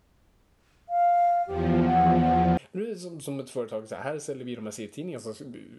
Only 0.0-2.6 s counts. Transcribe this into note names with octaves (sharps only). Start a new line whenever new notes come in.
F5
E2 F3 G4
F#5
F#5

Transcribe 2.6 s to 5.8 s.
Nu är som, som ett företag så här, här säljer vi de här serietidningarna som